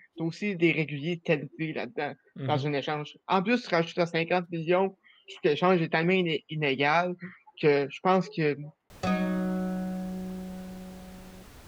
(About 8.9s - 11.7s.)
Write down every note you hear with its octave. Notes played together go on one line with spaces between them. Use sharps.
F#3 D#4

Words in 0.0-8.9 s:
aussi des réguliers de qualité là-dedans, dans mhm. un échange. En plus, tu rajoutes à 50 millions, je que l'échange est tellement inégal que je pense que